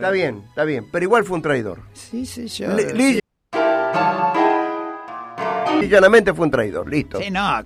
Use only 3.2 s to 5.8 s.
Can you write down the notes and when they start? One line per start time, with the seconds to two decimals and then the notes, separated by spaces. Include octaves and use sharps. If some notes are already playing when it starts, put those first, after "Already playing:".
3.53 A#2 E4 G4 A#4 A5
3.93 D3 F3 G3 F4 C#5 A5
4.34 E4 G#4 D#5 F#5 G5
5.08 A#2
5.38 F#2 A#2 A3 A#3
5.66 D4 D#4 F#4 D5 D#5 G5